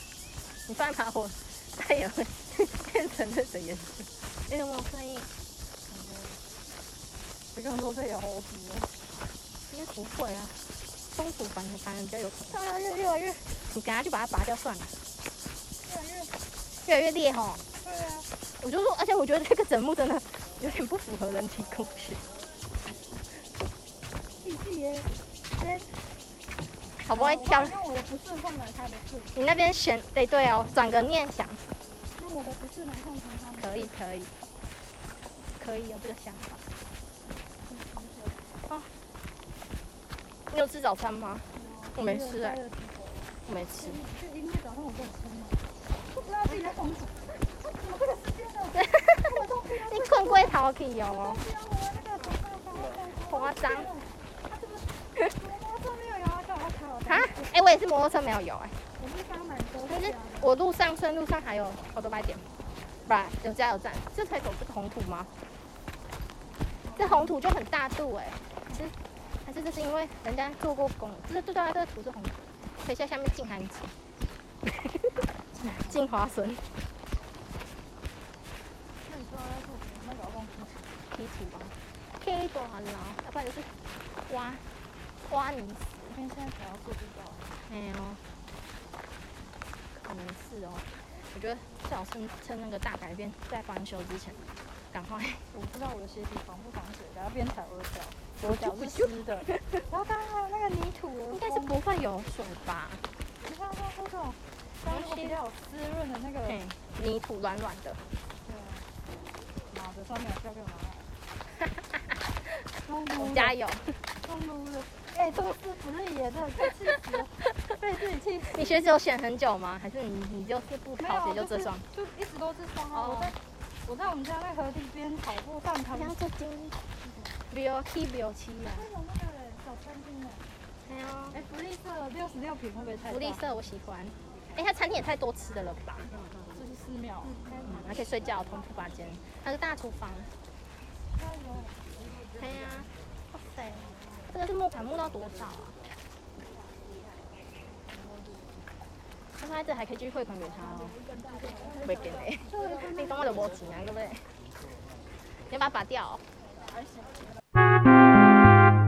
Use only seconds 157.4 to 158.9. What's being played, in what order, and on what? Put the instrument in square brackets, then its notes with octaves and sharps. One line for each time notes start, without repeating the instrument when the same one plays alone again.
[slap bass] A#2 [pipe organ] F#4 G#4
[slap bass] C4 [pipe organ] F4 G4
[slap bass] G#3
G#2